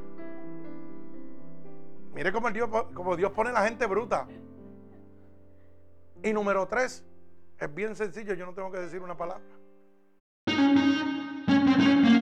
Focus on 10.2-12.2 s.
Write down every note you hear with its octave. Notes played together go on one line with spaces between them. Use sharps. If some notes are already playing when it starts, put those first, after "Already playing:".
D#4
C#4
D#4
C#4
C4
D#4
C#4
A#3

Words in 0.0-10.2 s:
Mire cómo Dios, cómo Dios pone la gente bruta. Y número tres, es bien sencillo, yo no tengo que decir una palabra.